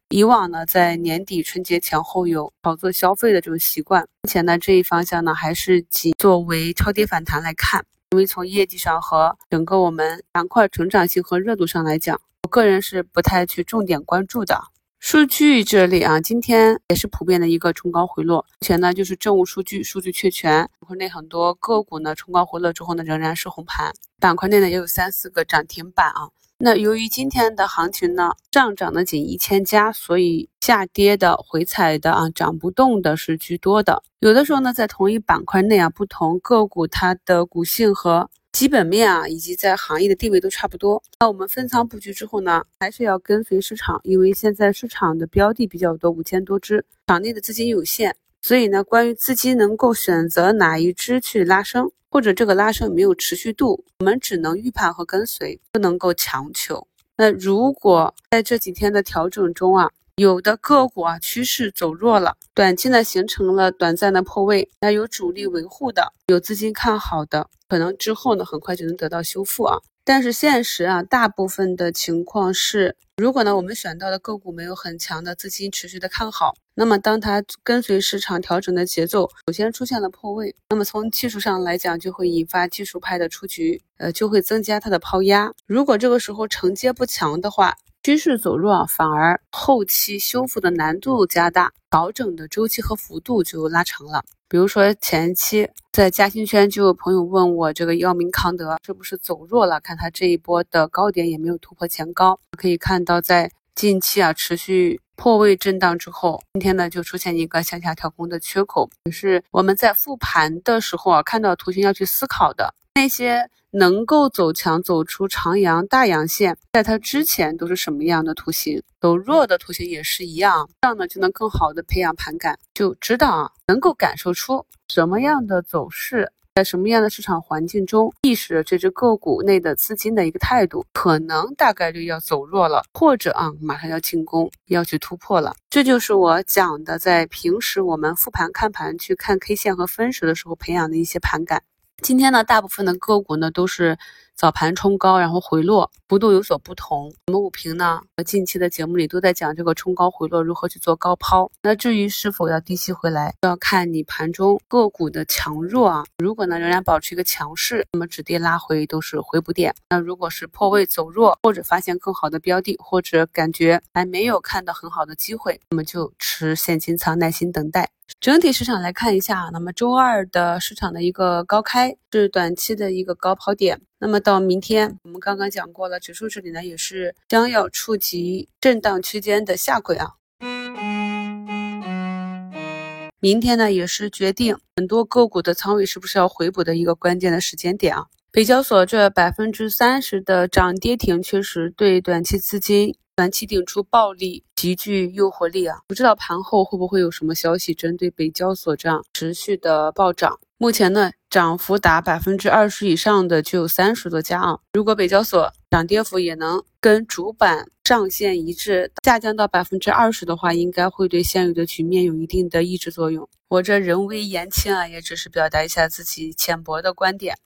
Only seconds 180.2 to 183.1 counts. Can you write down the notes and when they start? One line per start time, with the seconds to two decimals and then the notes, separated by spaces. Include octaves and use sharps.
180.42 B3 B4
180.76 G#3 G#4
181.47 G#3 G#4
181.83 F#3 F#4
182.53 D#3 D#4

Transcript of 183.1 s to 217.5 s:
明天呢也是决定很多个股的仓位是不是要回补的一个关键的时间点啊。北交所这百分之三十的涨跌停，确实对短期资金。短期顶出暴利，极具诱惑力啊！不知道盘后会不会有什么消息针对北交所这样持续的暴涨？目前呢，涨幅达百分之二十以上的就有三十多家啊。如果北交所涨跌幅也能跟主板上限一致，下降到百分之二十的话，应该会对现有的局面有一定的抑制作用。我这人微言轻啊，也只是表达一下自己浅薄的观点。